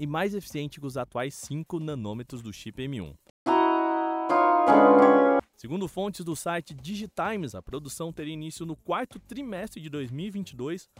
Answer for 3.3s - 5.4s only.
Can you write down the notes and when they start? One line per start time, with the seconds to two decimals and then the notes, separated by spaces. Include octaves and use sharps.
3.46 E4 F#4 D#5 A#5
4.29 D#4 F4 C#5
4.66 D3 G#3 C#4 B4
4.98 G4 C#5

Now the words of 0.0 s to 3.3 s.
mais eficiente que os atuais 5 nanômetros do chip M1.